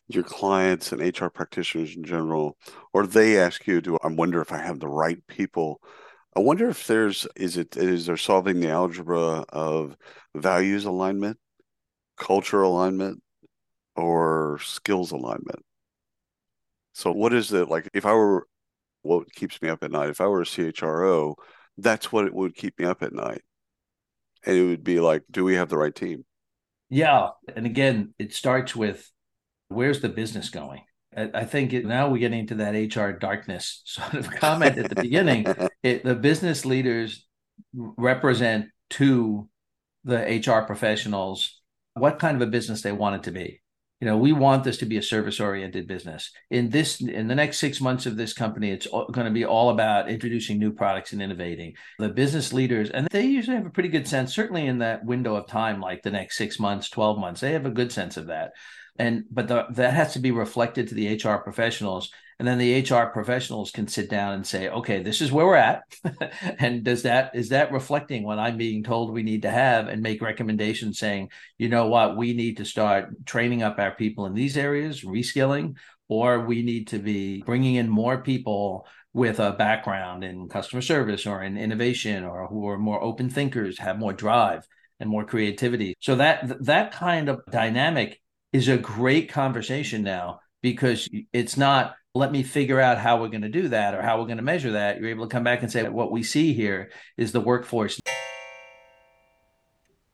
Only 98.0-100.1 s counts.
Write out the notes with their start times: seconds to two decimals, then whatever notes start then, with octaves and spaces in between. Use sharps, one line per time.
98.06 C5 C#5 E5 G5 A5 A#5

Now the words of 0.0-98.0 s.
your clients and HR practitioners in general, or they ask you, "Do I wonder if I have the right people?" I wonder if there's is it is there solving the algebra of values alignment, culture alignment, or skills alignment. So what is it like if I were what keeps me up at night? If I were a CHRO, that's what it would keep me up at night. And it would be like, do we have the right team? Yeah. And again, it starts with where's the business going? I think now we're getting into that HR darkness sort of comment at the beginning. It, the business leaders represent to the HR professionals what kind of a business they want it to be you know we want this to be a service oriented business. In this in the next six months of this company it's going to be all about introducing new products and innovating. The business leaders and they usually have a pretty good sense certainly in that window of time like the next six months 12 months they have a good sense of that. And but the, that has to be reflected to the hr professionals and then the hr professionals can sit down and say okay this is where we're at. And does that is that reflecting what i'm being told we need to have and make recommendations saying you know what? We need to start training up our people in these areas reskilling or we need to be bringing in more people with a background in customer service or in innovation or who are more open thinkers have more drive and more creativity. So that that kind of dynamic is a great conversation now because it's not let me figure out how we're going to do that or how we're going to measure that. You're able to come back and say, what we see here is the workforce